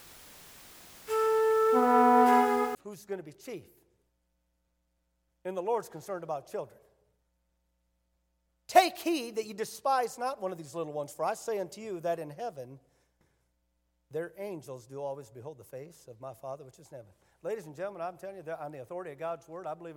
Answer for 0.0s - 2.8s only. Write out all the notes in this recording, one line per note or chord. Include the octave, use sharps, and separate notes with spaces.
A4
B3
G#4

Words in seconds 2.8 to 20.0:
Who's going to be chief? And the Lord's concerned about children. Take heed that ye despise not one of these little ones, for I say unto you that in heaven their angels do always behold the face of my Father which is in heaven. Ladies and gentlemen, I'm telling you that on the authority of God's word, I believe